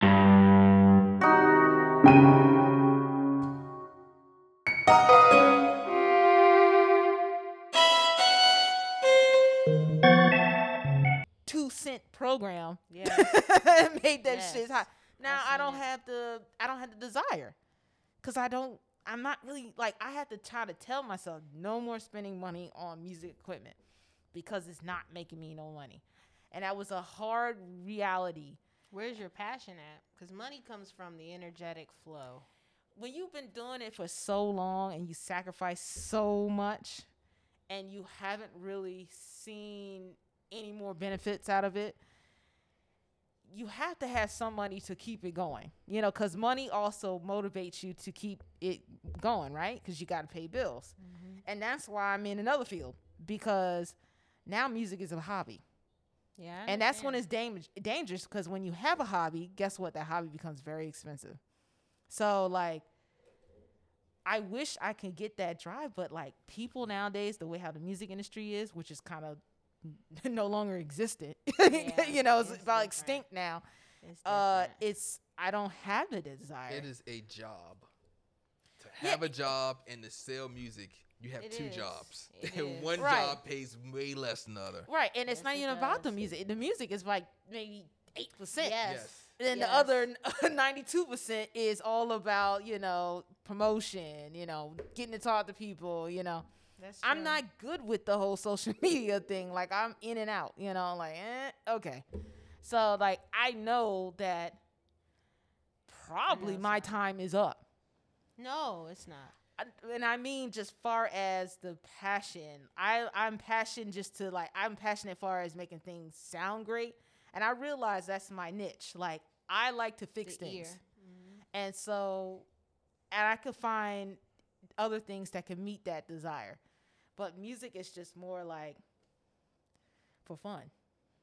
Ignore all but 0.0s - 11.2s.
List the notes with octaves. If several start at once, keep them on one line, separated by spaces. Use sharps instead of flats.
G2
C3 D#3 D#4 F#4 G4
C#3 G5 D#7
C#7
D#5 F#5 A#5 D#6
B4 F5 D#6
C#4 C#5
F4 G4
E5 B5
F#5
C5
D#3
F3 B3 C5 F#5 C#6 A6
E5 A5
C#3
F#5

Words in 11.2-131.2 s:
two cent program Yeah. made that Yes. shit hot. Now I don't it. have the I don't have the desire, cause I don't. I'm not really like I have to try to tell myself no more spending money on music equipment because it's not making me no money, and that was a hard reality. Where's your passion at? Because money comes from the energetic flow. When you've been doing it for so long and you sacrifice so much, and you haven't really seen any more benefits out of it, you have to have some money to keep it going. You know, because money also motivates you to keep it going, right? Because you got to pay bills. Mm-hmm. And that's why I'm in another field because now music is a hobby. Yeah. And that's when it's dang- dangerous because when you have a hobby, guess what? That hobby becomes very expensive. So, like, I wish I could get that drive, but like people nowadays, the way how the music industry is, which is kind of no longer existent, Yeah, you know, it's, it's about different. extinct now. It's Uh, it's I don't have the desire. It is a job. To Yeah. have a job and to sell music, you have It two is. jobs. And one Right. job pays way less than the other. Right, and it's Yes, not it even about the music. The music is like maybe eight percent. yes. Yes. Then Yes. the other ninety-two percent is all about you know promotion, you know, getting to talk to people, you know. That's I'm not good with the whole social media thing. Like I'm in and out, you know, like eh, okay. So like I know that probably know my so. time is up. No, it's not. And I mean just far as the passion. I I'm passionate just to like I'm passionate far as making things sound great, and I realize that's my niche. Like I like to fix The things, ear. and so and I could find other things that can meet that desire, but music is just more like for fun,